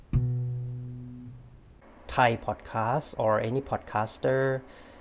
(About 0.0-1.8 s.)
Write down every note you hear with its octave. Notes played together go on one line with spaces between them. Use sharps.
B2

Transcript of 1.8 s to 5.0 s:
Thai podcast or any podcaster